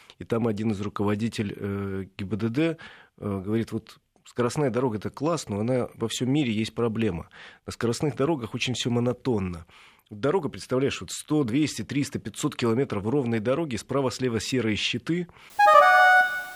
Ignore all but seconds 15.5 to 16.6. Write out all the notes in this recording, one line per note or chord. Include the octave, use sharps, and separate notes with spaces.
G#5
D#5
D5
F#5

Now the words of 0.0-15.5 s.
и там один из руководителей э, ГИБДД говорит, вот скоростная дорога это класс, но она во всем мире есть проблема. На скоростных дорогах очень все монотонно. Дорога, представляешь, вот 100, 200, 300, 500 километров ровной дороги, справа-слева серые щиты,